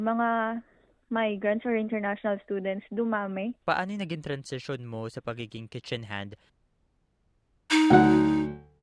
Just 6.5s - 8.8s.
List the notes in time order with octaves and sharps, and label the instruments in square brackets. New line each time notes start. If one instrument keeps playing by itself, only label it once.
[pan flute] D#4
[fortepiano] D2 F#3 F#5